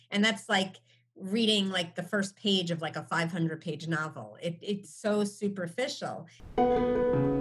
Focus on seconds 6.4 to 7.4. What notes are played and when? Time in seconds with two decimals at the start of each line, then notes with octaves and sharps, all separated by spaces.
6.58 B3 F#5
6.76 B3
6.95 B3
7.13 C#3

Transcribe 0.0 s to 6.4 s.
And that's like reading like the first page of like a 500 page novel. It, it's so superficial.